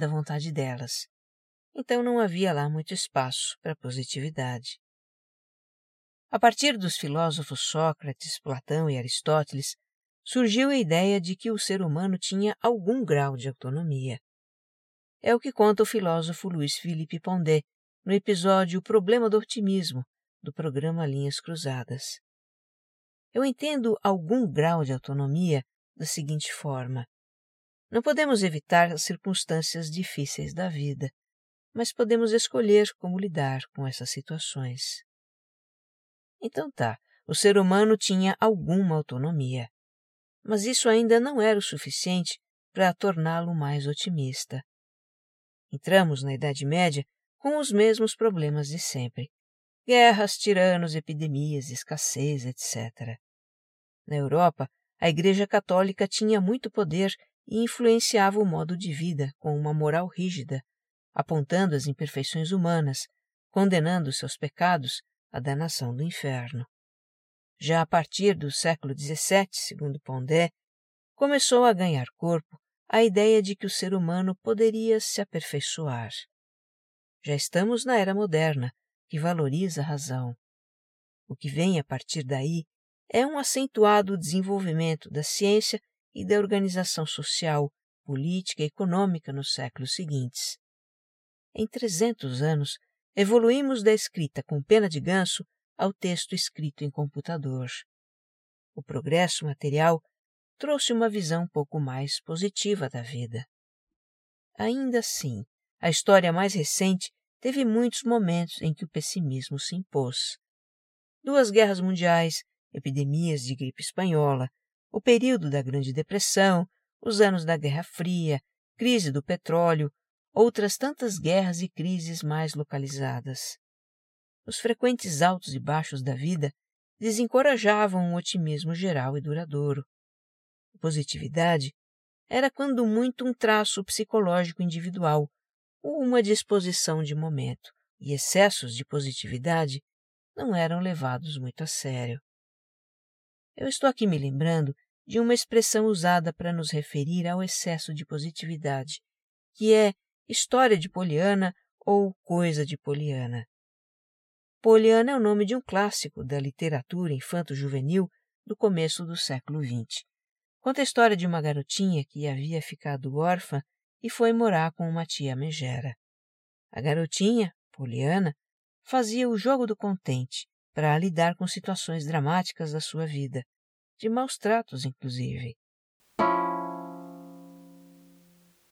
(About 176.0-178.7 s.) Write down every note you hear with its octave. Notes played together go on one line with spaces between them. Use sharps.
F3 C#4 E4